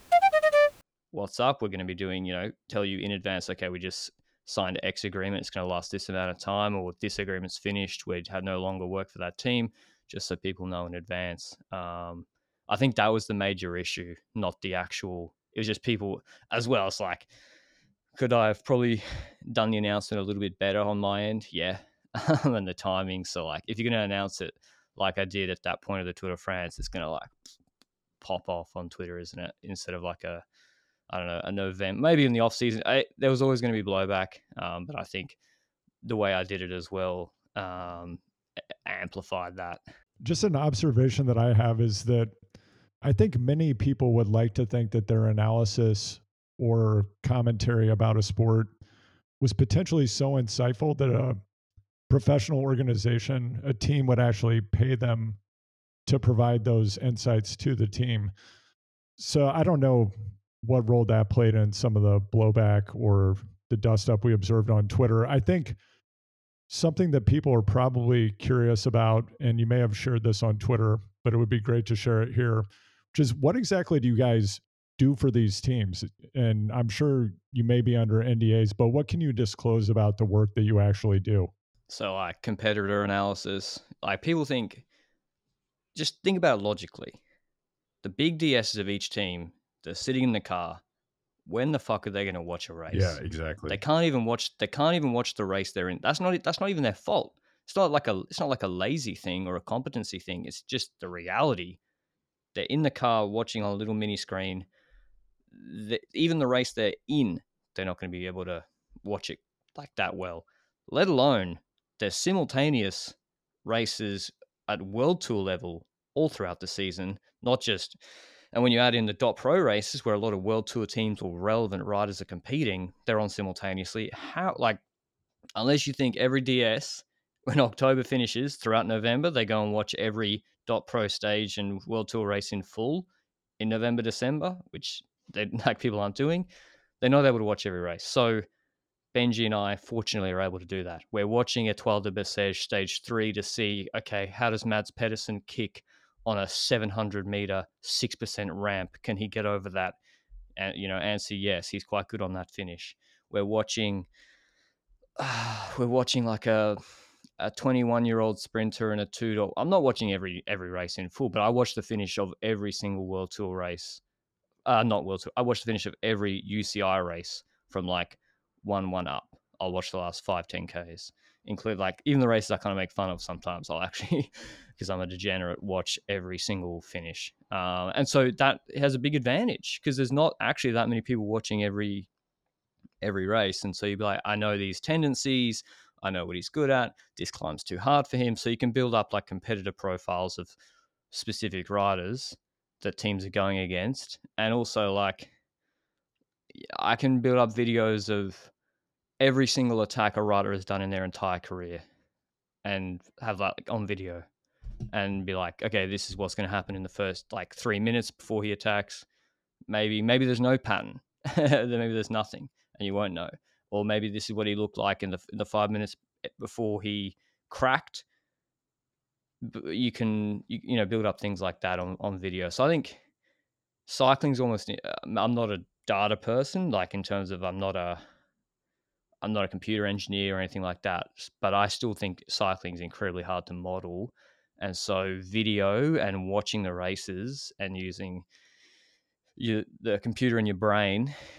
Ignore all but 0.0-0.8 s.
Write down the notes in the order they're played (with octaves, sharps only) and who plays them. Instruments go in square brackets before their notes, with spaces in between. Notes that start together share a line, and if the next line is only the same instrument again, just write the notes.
[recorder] F5
G5
D#5
D#5
D5